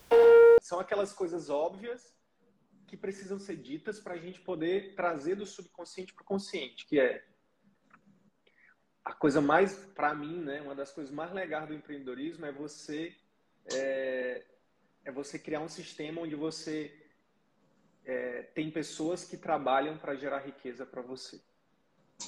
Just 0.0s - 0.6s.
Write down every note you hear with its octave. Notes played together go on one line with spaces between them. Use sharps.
A#4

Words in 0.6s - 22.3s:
São aquelas coisas óbvias que precisam ser ditas para a gente poder trazer do subconsciente para o consciente, que é a coisa mais, para mim, né, uma das coisas mais legais do empreendedorismo é você é, é você criar um sistema onde você é, tem pessoas que trabalham para gerar riqueza para você.